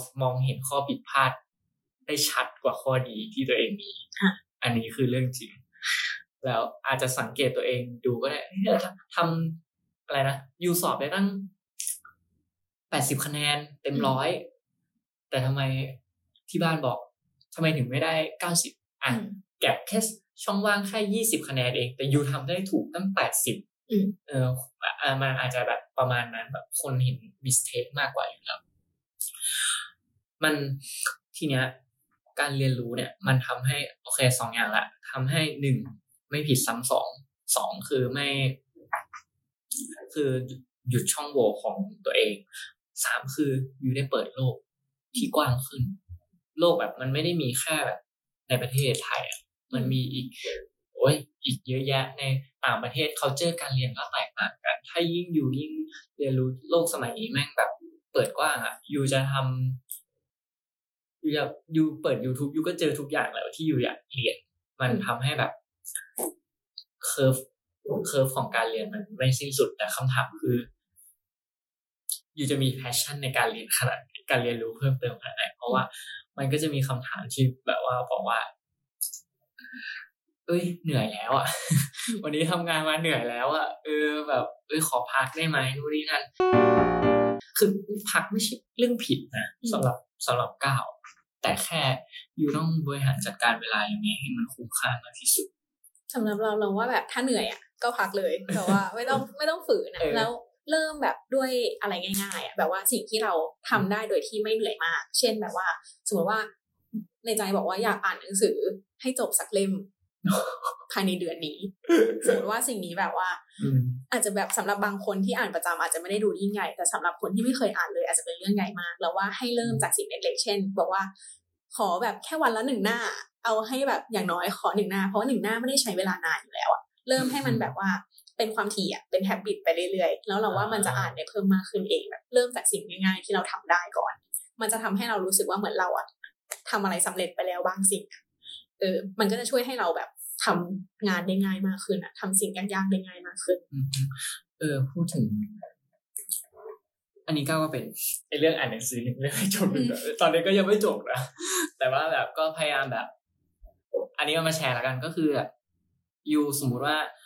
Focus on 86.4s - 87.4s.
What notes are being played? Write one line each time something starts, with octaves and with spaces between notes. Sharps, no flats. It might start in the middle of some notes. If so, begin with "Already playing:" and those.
Already playing: F#4
A#2 G3 D4
A#1
A#2 G3 D4